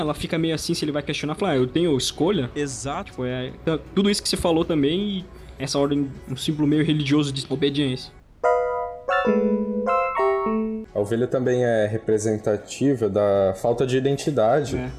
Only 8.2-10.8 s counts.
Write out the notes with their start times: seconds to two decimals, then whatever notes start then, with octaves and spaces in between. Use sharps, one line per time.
8.44 B4 D#5 F5 B5
9.08 C5 C#5 F#5 E6 F6 A6
9.25 G#3 A3 B4
9.86 C5 F5 C6 E6
10.15 G4 E5 A#5 C#6
10.46 A3